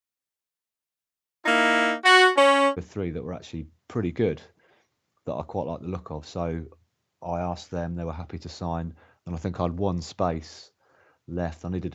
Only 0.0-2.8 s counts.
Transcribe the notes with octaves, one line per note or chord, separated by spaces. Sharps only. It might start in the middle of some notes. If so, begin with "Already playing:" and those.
A#3 D#4 E4
F#4
C#4